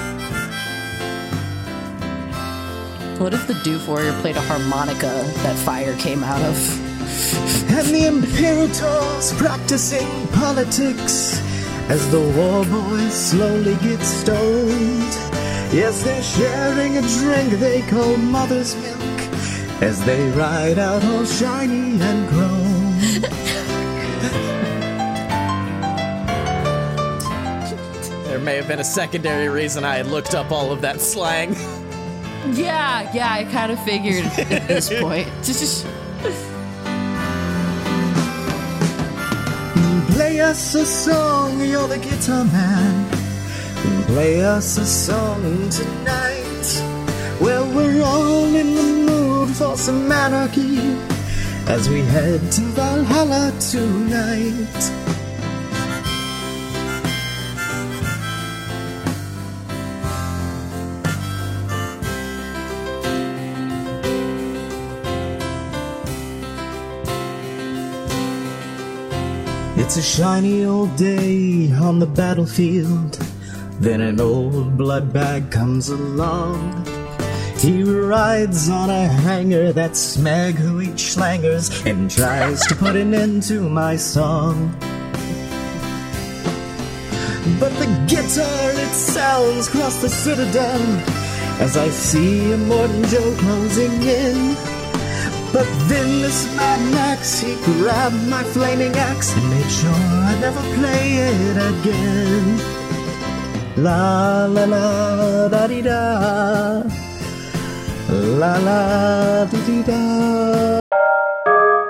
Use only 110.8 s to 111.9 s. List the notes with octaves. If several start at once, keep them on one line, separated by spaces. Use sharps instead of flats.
D5 D#5 G5 A#5 F6
G#4 D#5 F5 D6 D#6 G#6